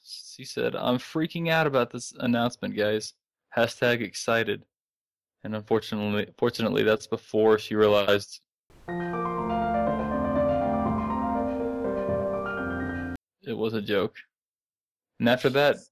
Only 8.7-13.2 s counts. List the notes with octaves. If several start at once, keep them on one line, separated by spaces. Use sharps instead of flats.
F3 A#6
G6
A#3 D6
C6
D2 A#5
F5
D2 F5
D5
D3 C5
C5
F2 D5
D5
D3 D5
F5
D2 G5
D6
G2 C6
C6
C4 A#5
F5
A#3 D5
A#3
G3 C5
D5
G2 D5
D5
A#3 D6
F6
F2 G6
G6
D3 A#6
G6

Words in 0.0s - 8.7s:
She said, "I'm freaking out about this announcement, guys." Hashtag excited. And unfortunately, fortunately, that's before she realized